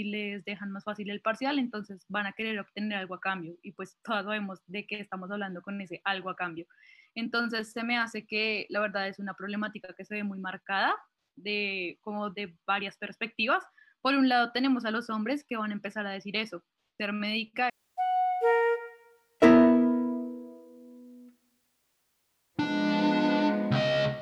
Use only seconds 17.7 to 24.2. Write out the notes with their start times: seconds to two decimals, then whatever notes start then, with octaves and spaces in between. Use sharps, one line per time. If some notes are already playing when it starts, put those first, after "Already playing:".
17.98 F#5
18.42 A#4
19.42 B3 E4 A#4 E5
22.59 F3 G#3 B3 D4
23.71 C#2 D#5